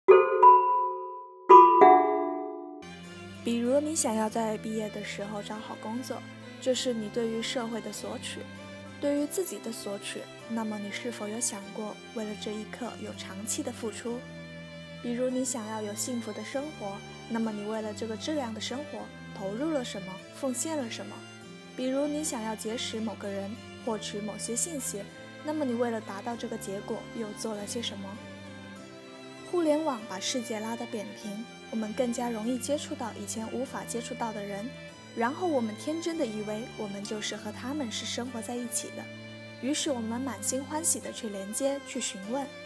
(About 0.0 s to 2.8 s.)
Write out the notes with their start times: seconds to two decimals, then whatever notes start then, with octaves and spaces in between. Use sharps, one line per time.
0.08 F#4 G#4 A4 C5
0.43 B5
1.49 F4 F#4 A4 B5 C6 D6
1.81 D4 G#4 E5 F#5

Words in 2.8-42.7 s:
比如你想要在毕业的时候找好工作，这是你对于社会的索取。对于自己的索取，那么你是否有想过，为了这一刻有长期的付出？比如你想要有幸福的生活，那么你为了这个质量的生活投入了什么，奉献了什么？比如你想要结识某个人，获取某些信息，那么你为了达到这个结果又做了些什么？互联网把世界拉得扁平，我们更加容易接触到以前无法接触到的人。然后我们天真的以为我们就是和他们是生活在一起的，于是我们满心欢喜的去连接、去询问，